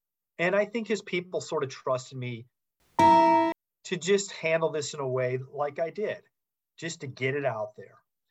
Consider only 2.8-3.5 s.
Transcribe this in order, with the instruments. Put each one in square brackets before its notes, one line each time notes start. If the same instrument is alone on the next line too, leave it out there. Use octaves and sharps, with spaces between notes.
[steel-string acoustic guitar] E4 [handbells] A#5